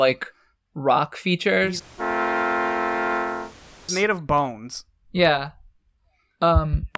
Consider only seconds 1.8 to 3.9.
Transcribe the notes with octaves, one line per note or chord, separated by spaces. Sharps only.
A3 C4 F4 A#4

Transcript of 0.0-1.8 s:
like rock features.